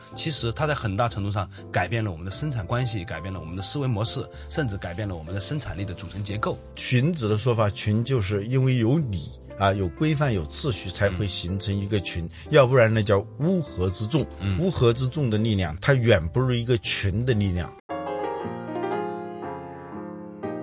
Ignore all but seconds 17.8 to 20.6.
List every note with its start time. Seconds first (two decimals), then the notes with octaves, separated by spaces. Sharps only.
17.89 F2 D#3 C#5 F5
18.06 G#4 C5
18.19 G#4
18.23 G4 A#4
18.40 A#2 F3
18.67 D#4
18.75 F4
18.83 G4
18.91 G#2 F3 F4 G#4
19.42 F2 C#3 F3
19.92 G#2 F3
20.43 A#2 F3 D#4 G4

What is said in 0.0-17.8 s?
其实它在很大程度上改变了我们的生产关系，改变了我们的思维模式，甚至改变了我们的生产力的组成结构。群子的说法，群就是因为有礼啊，有规范、有秩序，才会形成一个群。要不然呢，叫乌合之众。乌合之众的力量，它远不如一个群的力量。